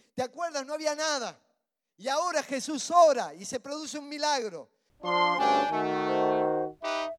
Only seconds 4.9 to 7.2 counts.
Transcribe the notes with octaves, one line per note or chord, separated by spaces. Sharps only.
F3 D4 C6
D2 G2 C#4 D4 G5 G#5
D#3 A3 F#4
C5
D#4 G4 B4 E5